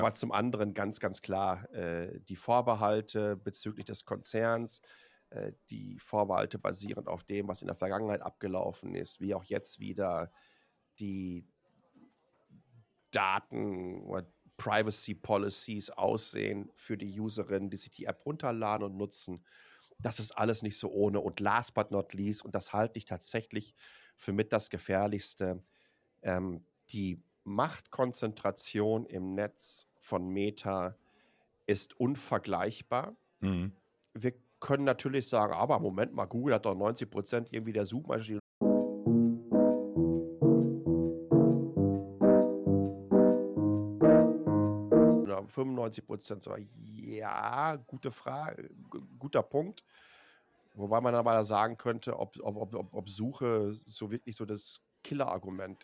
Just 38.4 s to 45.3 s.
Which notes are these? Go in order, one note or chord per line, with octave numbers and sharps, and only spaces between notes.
G#3 B3 D#4
A#2
G#3 B3 D#4
E2
C#3 E3 A#3 E4
E2
C#3 E3 A#3 E4
G2
G3 B3 D#4
G2
G3 B3 D#4
G#2
E3 A#3 D#4
G#2
E3 A#3 D#4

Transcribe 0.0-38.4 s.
Aber zum anderen ganz, ganz klar äh, die Vorbehalte bezüglich des Konzerns, die Vorbehalte basierend auf dem, was in der Vergangenheit abgelaufen ist, wie auch jetzt wieder die Daten oder Privacy Policies aussehen für die Userinnen, die sich die App runterladen und nutzen. Das ist alles nicht so ohne. Und last but not least, und das halte ich tatsächlich für mit das Gefährlichste, ähm, die Machtkonzentration im Netz von Meta ist unvergleichbar. Mhm. Wir können natürlich sagen, aber Moment mal, Google hat doch 90 Prozent irgendwie der Suchmaschine